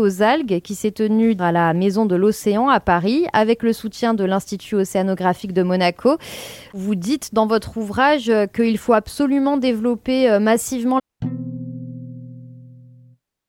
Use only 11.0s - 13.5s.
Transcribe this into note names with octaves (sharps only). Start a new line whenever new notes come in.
B2 E3 B3 C4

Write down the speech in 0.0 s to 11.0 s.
aux algues qui s'est tenu à la Maison de l'Océan à Paris avec le soutien de l'Institut océanographique de Monaco. Vous dites dans votre ouvrage qu'il faut absolument développer euh, massivement